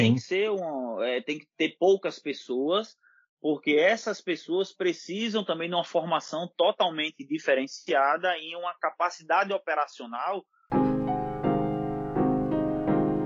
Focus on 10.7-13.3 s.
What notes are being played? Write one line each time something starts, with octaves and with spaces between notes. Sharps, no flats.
C3 D#3 G#3 C4 G#5
F#5
C3 D#3 G#3 C4 F5
C3 D#3 G#3 C4 F#4
D#4
C3 D#3 G#3 C4 F4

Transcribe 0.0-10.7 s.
tem que ser um, é, tem que ter poucas pessoas, porque essas pessoas precisam também de uma formação totalmente diferenciada e uma capacidade operacional